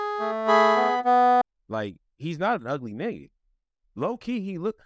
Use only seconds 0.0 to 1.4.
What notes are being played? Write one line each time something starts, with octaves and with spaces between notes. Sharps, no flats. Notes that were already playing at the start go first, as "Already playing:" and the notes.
Already playing: G#4
A3
G#4 B5
B3
B3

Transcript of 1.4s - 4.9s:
like he's not an ugly nigga. Low key, he look.